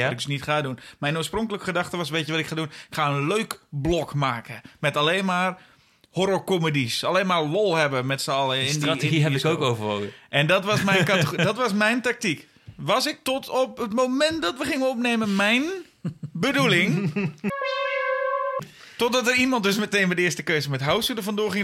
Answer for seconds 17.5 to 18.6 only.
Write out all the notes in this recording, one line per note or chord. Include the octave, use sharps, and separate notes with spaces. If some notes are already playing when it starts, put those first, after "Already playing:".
Already playing: C#5
C5
C#5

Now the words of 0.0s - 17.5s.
Wat ik dus niet ga doen. Mijn oorspronkelijke gedachte was, weet je wat ik ga doen? Ik ga een leuk blok maken. Met alleen maar horrorcomedies. Alleen maar lol hebben met z'n allen. Die in die- strategie in die heb ik ook overwogen. En dat was mijn, dat was mijn tactiek. Was ik tot op het moment dat we gingen opnemen mijn bedoeling...